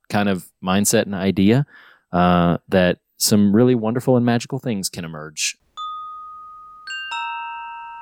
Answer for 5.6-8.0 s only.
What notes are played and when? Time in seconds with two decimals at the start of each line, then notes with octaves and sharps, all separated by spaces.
5.77 D#6
6.87 G6 F7
7.11 A#5 E6 E7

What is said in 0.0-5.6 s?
kind of mindset and idea, uh, that some really wonderful and magical things can emerge.